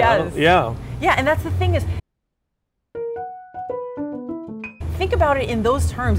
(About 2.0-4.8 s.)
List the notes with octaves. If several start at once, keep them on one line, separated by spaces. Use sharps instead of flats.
A#4
F#5
F#5
B4
D4
B3
E4
A3
D#7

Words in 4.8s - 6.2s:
think about it in those terms.